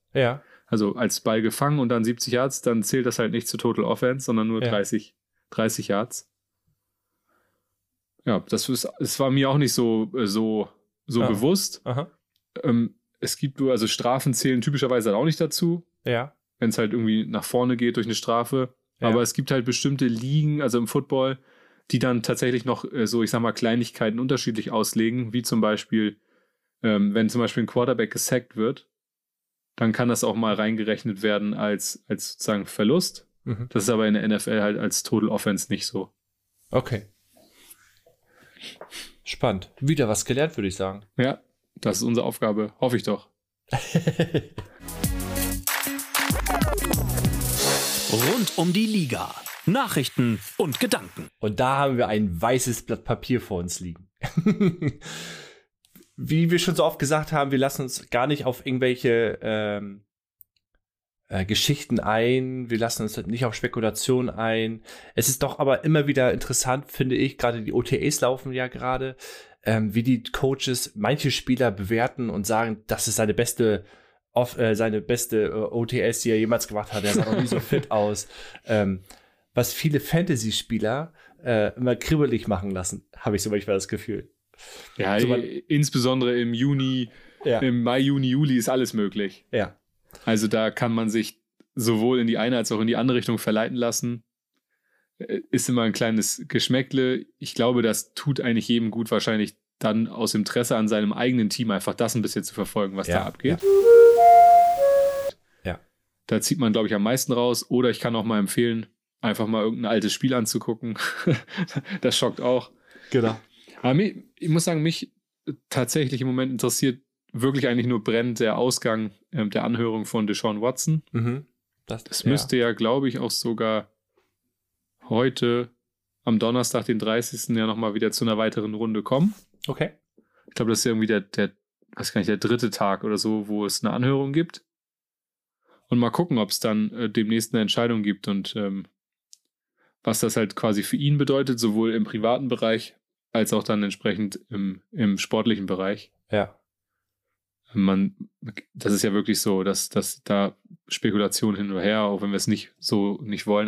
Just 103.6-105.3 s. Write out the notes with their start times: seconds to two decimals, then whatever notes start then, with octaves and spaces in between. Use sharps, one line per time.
103.63 G4
103.83 A#4
104.17 F5
104.78 C#5